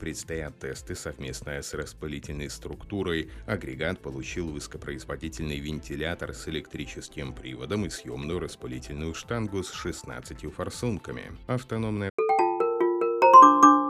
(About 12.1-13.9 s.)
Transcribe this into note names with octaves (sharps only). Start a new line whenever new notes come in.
A4
G5
F4 A5
A#4
F4
A#4
C5 A#5
C6
D4 D6
D4 D6